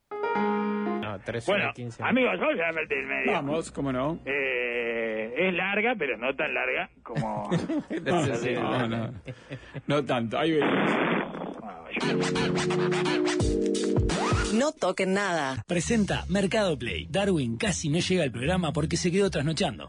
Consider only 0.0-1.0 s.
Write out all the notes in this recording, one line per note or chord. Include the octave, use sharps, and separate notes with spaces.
G#4
A#4
G#3 G#4
F4